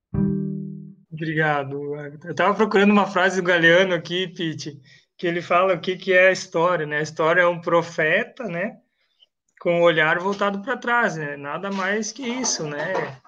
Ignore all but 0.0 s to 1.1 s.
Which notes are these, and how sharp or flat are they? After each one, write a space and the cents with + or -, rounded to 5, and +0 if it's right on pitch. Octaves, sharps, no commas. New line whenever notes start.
D#3 +0 G3 +0